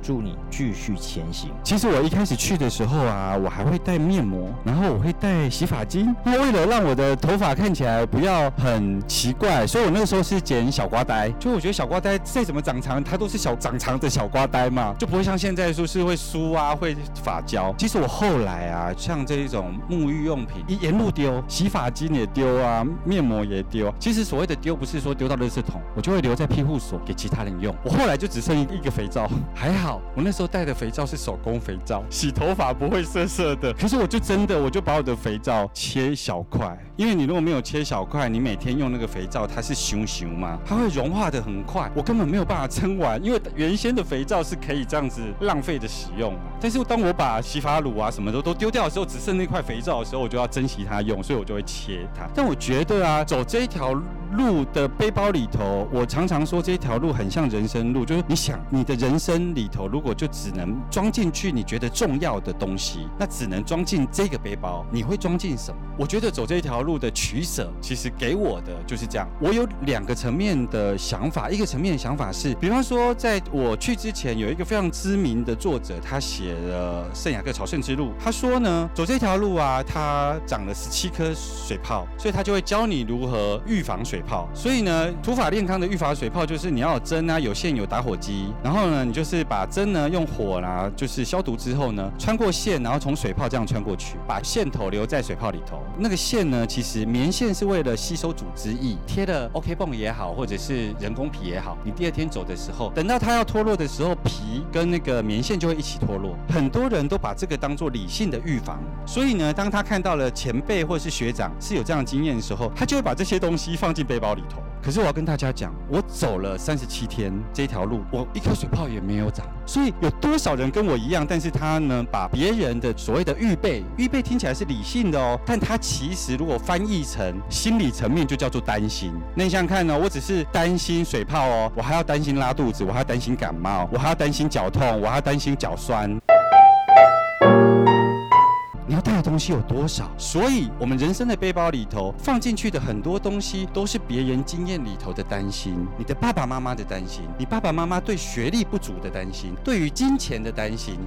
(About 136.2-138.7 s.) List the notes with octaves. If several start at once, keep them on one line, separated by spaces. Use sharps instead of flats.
E5
G5
G5
E5
A#2 G3 A#3 C#5
A#5
B5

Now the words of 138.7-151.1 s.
你要带的东西有多少？所以，我们人生的背包里头放进去的很多东西，都是别人经验里头的担心，你的爸爸妈妈的担心，你爸爸妈妈对学历不足的担心，对于金钱的担心。